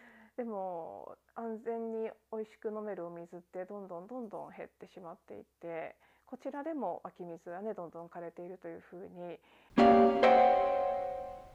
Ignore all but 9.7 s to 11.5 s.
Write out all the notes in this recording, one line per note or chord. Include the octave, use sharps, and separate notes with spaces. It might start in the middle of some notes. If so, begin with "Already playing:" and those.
A#3 C#4 G4 D5 F5
C5 C#5 D#5 E5 F#5 G5